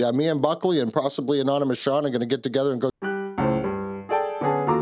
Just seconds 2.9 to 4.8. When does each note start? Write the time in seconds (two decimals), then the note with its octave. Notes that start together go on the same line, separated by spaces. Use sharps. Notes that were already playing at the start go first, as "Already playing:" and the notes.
3.02 G3 G4 F#6
3.38 C#2 A2 C5
3.64 G2
4.09 G#4 A4 D5 G5 A5
4.41 D3 B3 C#4 G#4 A5
4.67 D#2 F4 F#4 A4 A#5 D6